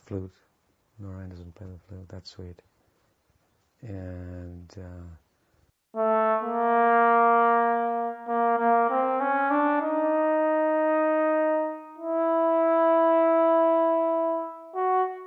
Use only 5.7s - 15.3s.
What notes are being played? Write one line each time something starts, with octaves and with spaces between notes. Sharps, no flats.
A3
A#3
A#3
A#3
C4
C#4
D4
D#4
E4
F#4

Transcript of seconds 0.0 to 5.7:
flute. Narayan doesn't play the flute. That's sweet. And uh,